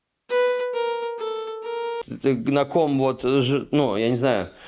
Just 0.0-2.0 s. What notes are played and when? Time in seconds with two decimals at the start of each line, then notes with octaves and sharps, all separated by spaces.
0.30 B4
0.73 A#4
1.18 A4
1.62 A#4